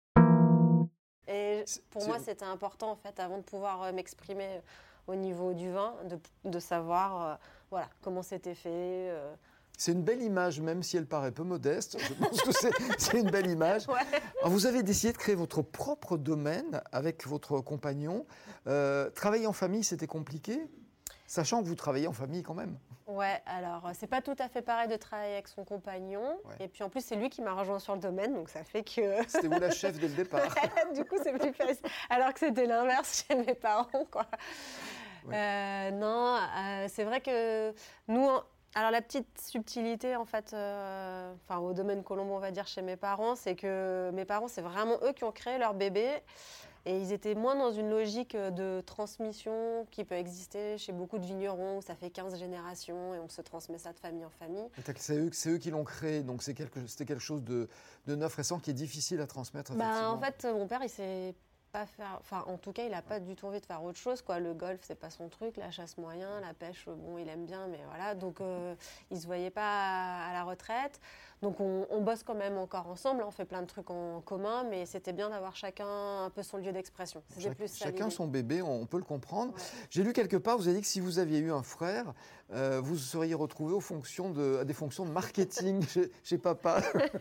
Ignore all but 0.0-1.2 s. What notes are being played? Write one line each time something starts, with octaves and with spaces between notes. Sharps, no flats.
E3 F3 A#3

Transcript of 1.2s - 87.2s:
Et pour moi, c'était important en fait, avant de pouvoir m'exprimer au niveau du vin, de, de savoir, euh, voilà, comment c'était fait. C'est une belle image, même si elle paraît peu modeste. Je pense que c'est une belle image. vous avez décidé de créer votre propre domaine avec votre compagnon. Travailler en famille, c'était compliqué? Sachant que vous travaillez en famille quand même. Ouais, alors c'est pas tout à fait pareil de travailler avec son compagnon. Et puis en plus, c'est lui qui m'a rejoint sur le domaine, donc ça fait que. C'était vous la chef dès le départ. du coup, c'est plus facile. Alors que c'était l'inverse chez mes parents, quoi. Euh, non, euh, c'est vrai que nous, alors la petite subtilité en fait, euh, enfin au domaine Colombo on va dire chez mes parents, c'est que mes parents c'est vraiment eux qui ont créé leur bébé et ils étaient moins dans une logique de transmission qui peut exister chez beaucoup de vignerons où ça fait 15 générations et on se transmet ça de famille en famille. C'est eux, eux, qui l'ont créé, donc c'était quelque, quelque chose de, de, neuf récent qui est difficile à transmettre. Bah, en fait, mon père il s'est pas faire. Enfin, en tout cas, il n'a pas du tout envie de faire autre chose. Quoi. Le golf, c'est pas son truc. La chasse moyen, la pêche, bon, il aime bien, mais voilà. Donc, euh, il se voyait pas à la retraite. Donc, on, bosse quand même encore ensemble. On fait plein de trucs en commun, mais c'était bien d'avoir chacun un peu son lieu d'expression. plus chacun son bébé, on peut le comprendre. J'ai lu quelque part, vous avez dit que si vous aviez eu un frère, euh, vous seriez retrouvé aux fonctions de, à des fonctions de marketing chez, chez papa.